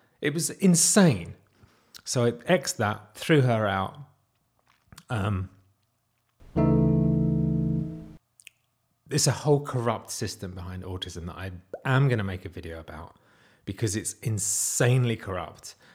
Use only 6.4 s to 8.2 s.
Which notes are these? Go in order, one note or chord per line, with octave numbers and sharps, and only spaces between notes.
D2 C#3 E3 A3 D#4 E5